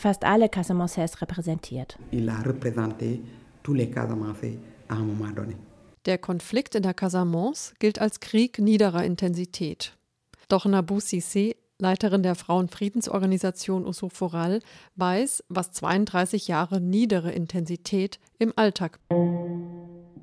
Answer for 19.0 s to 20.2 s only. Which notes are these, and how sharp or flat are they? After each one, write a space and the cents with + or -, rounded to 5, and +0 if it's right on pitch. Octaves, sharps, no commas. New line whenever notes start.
F3 -15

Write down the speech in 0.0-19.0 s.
fast alle Casamançais repräsentiert. il a représenté tous les Casamançais Der Konflikt in der Casamance gilt als Krieg niederer Intensität. Doch Nabou Cissé, Leiterin der Frauenfriedensorganisation Usuforal, weiß, was 32 Jahre niedere Intensität im Alltag